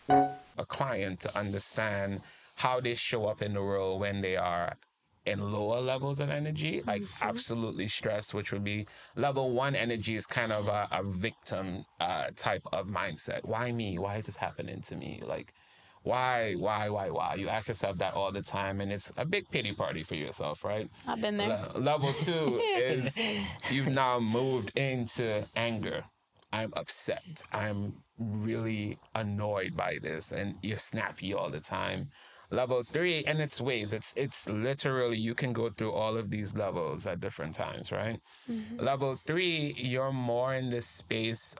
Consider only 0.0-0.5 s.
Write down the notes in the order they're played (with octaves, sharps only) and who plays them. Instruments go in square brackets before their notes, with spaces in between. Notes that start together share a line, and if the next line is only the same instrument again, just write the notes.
[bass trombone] C#3 [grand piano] F#5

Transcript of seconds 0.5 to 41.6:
a client to understand how they show up in the world when they are in lower levels of energy, like absolutely stressed, which would be level one energy is kind of a, a victim uh, type of mindset. Why me? Why is this happening to me? Like, why, why, why, why? You ask yourself that all the time, and it's a big pity party for yourself, right? I've been there. Le- level two is you've now moved into anger. I'm upset. I'm really annoyed by this, and you're snappy all the time. Level three, and its ways. It's it's literally you can go through all of these levels at different times, right? Mm-hmm. Level three, you're more in this space